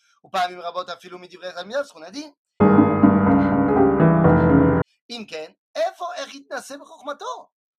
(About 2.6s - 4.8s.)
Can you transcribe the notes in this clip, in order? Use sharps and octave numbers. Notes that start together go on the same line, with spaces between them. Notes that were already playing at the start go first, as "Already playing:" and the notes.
Already playing: G#1 G2 G#4
G2
G2
C#2
C#2
G#4
C#2 G4
E3
F1
C#3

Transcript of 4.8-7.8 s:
אם כן, איפה איך יתנסה בחוכמתו?